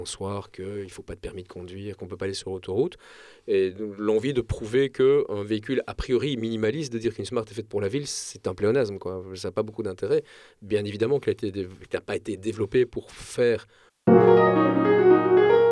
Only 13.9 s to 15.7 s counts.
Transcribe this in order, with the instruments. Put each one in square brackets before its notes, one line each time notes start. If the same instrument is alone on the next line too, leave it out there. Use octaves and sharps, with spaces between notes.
[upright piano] A#2 F#3 A#3 [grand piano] F#4
[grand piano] G#4
A#4
D#5
C#5
D#4
C#4
D#4
G#4
F#4
D#4
F#4
G#4
A#4